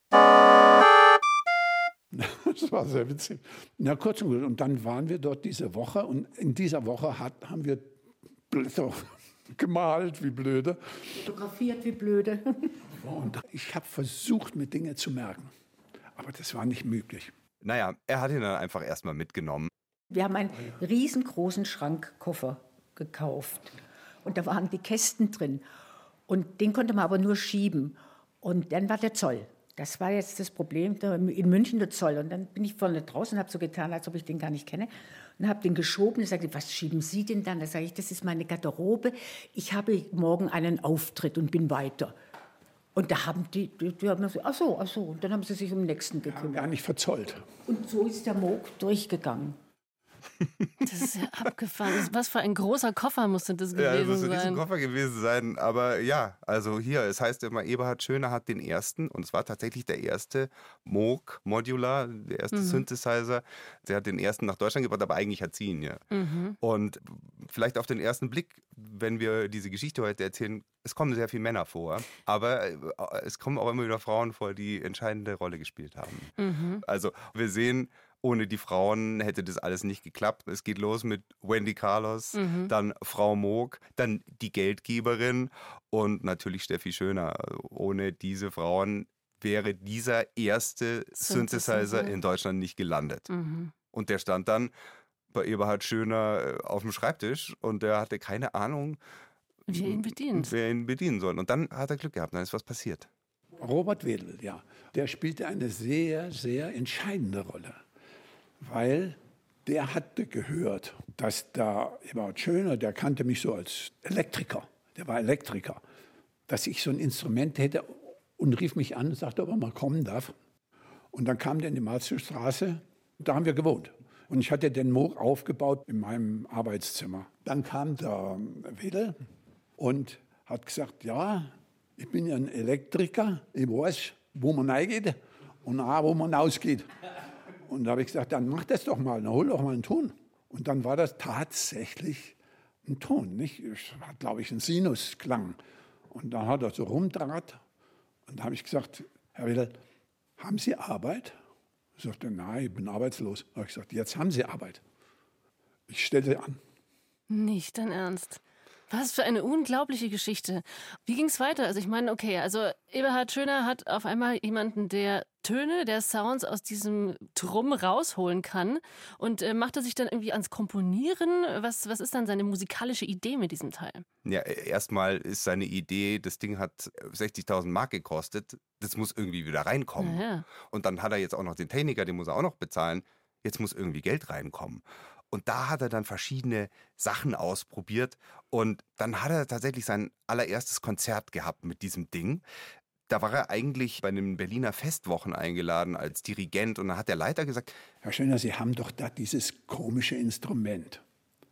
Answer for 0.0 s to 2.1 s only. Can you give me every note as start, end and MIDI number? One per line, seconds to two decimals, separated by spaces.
0.13 0.80 56
0.13 0.80 59
0.13 0.80 61
0.13 0.80 74
0.80 1.16 68
0.80 1.16 69
0.80 1.16 74
0.80 1.16 79
1.23 1.39 86
1.47 1.87 77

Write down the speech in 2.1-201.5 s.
Das war sehr witzig. Na, kurz und gut. Und dann waren wir dort diese Woche und in dieser Woche hat, haben wir Blätter gemalt, wie blöde. Fotografiert, wie blöde. Und ich habe versucht, mir Dinge zu merken. Aber das war nicht möglich. Naja, er hat ihn dann einfach erstmal mitgenommen. Wir haben einen riesengroßen Schrankkoffer gekauft. Und da waren die Kästen drin. Und den konnte man aber nur schieben. Und dann war der Zoll. Das war jetzt das Problem in München der Zoll. Und dann bin ich vorne draußen und habe so getan, als ob ich den gar nicht kenne. Und habe den geschoben und sagte, was schieben Sie denn dann? Da sage ich, das ist meine Garderobe. Ich habe morgen einen Auftritt und bin weiter. Und da haben die, die, die haben gesagt, ach so, ach so. Und dann haben sie sich um den nächsten gekümmert. Gar nicht verzollt. Und so ist der Moog durchgegangen. Das ist ja abgefahren. Was für ein großer Koffer musste das gewesen sein. Ja, das muss ein Koffer gewesen sein. Aber ja, also hier, es heißt immer, Eberhard Schöner hat den ersten und es war tatsächlich der erste Moog Modular, der erste mhm. Synthesizer. Der hat den ersten nach Deutschland gebracht, aber eigentlich hat sie ihn ja. Mhm. Und vielleicht auf den ersten Blick, wenn wir diese Geschichte heute erzählen, es kommen sehr viele Männer vor, aber äh, es kommen auch immer wieder Frauen vor, die entscheidende Rolle gespielt haben. Mhm. Also wir sehen, ohne die Frauen hätte das alles nicht geklappt. Es geht los mit Wendy Carlos, mhm. dann Frau Moog, dann die Geldgeberin und natürlich Steffi Schöner. Ohne diese Frauen wäre dieser erste Synthesizer in Deutschland nicht gelandet. Mhm. Und der stand dann bei Eberhard Schöner äh, auf dem Schreibtisch und der hatte keine Ahnung, Wer ihn bedient. Wer ihn bedienen soll. Und dann hat er Glück gehabt, dann ist was passiert. Robert Wedel, ja. Der spielte eine sehr, sehr entscheidende Rolle. Weil der hatte gehört, dass da Eberhard Schöner, der kannte mich so als Elektriker, der war Elektriker, dass ich so ein Instrument hätte und rief mich an und sagte, ob er mal kommen darf. Und dann kam der in die Marziostraße, da haben wir gewohnt. Und ich hatte den Moog aufgebaut in meinem Arbeitszimmer. Dann kam der Wedel, und hat gesagt, ja, ich bin ja ein Elektriker, ich weiß, wo man reingeht und auch, wo man ausgeht. Und da habe ich gesagt, dann mach das doch mal, dann hol doch mal einen Ton. Und dann war das tatsächlich ein Ton, nicht? Es hat, glaube ich, einen Sinusklang. Und dann hat er so rumdraht. Und da habe ich gesagt, Herr Wedel, haben Sie Arbeit? Er sagte, nein, ich bin arbeitslos. Da habe ich gesagt, jetzt haben Sie Arbeit. Ich stelle an. Nicht dein Ernst. Was für eine unglaubliche Geschichte. Wie ging es weiter? Also ich meine, okay, also Eberhard Schöner hat auf einmal jemanden, der Töne, der Sounds aus diesem Trumm rausholen kann und äh, macht er sich dann irgendwie ans Komponieren? Was, was ist dann seine musikalische Idee mit diesem Teil? Ja, erstmal ist seine Idee, das Ding hat 60.000 Mark gekostet, das muss irgendwie wieder reinkommen. Ja. Und dann hat er jetzt auch noch den Techniker, den muss er auch noch bezahlen. Jetzt muss irgendwie Geld reinkommen. Und da hat er dann verschiedene Sachen ausprobiert. Und dann hat er tatsächlich sein allererstes Konzert gehabt mit diesem Ding. Da war er eigentlich bei den Berliner Festwochen eingeladen als Dirigent. Und dann hat der Leiter gesagt, Herr Schöner, Sie haben doch da dieses komische Instrument.